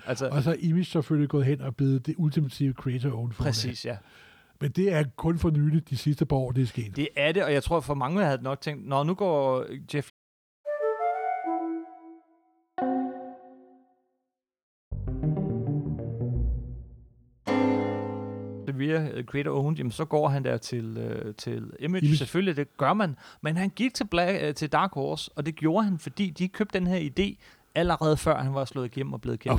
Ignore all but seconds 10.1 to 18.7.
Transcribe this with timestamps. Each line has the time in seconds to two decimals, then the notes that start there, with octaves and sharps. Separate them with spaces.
10.66 D5
10.81 A4
10.99 F5
11.14 F#5
11.46 E4
12.78 C4 F#4
14.91 G1
15.07 C3
15.23 D#3
15.36 G3
15.50 A#2
15.67 D3
15.86 D#2
15.99 A#2
16.21 B2
16.35 A#1
17.47 G#2 B3 C4 D4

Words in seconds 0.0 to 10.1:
Altså, Og så er Image selvfølgelig gået hen og blevet det ultimative creator owned forlag. præcis, ja. Men det er kun for nyligt, de sidste par år, det er sket. Det er det, og jeg tror, for mange havde nok tænkt, når nu går Jeff